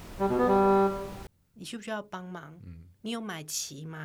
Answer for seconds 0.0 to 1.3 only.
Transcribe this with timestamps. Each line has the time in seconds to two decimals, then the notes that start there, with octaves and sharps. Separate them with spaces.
0.20 G3
0.29 B2
0.38 B3
0.47 G3